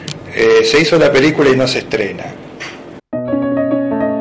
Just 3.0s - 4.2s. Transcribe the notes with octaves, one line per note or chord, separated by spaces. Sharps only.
B2 D#5
C#4 C#5
C#5
C#4
D#5
C#4 C#5
A3
D#5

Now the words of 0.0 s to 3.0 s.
eh, se hizo la película y no se estrena.